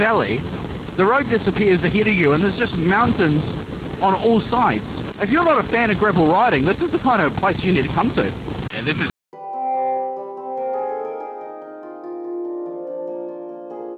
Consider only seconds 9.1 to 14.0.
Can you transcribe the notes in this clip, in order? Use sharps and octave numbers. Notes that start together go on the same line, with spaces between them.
G3 B4
C4
G3
G3
G3
C4
A#3 A#4
G#4
D#4
A4
A#3
A#4
D#4 G#4
D#4
D#4
F4
F4
F4
D4
F3
D4
A#3
F4
A#3
A#3 G#4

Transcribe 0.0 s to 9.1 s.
valley. The road disappears ahead of you, and there's just mountains on all sides. If you're not a fan of gravel riding, this is the kind of place you need to come to. And this is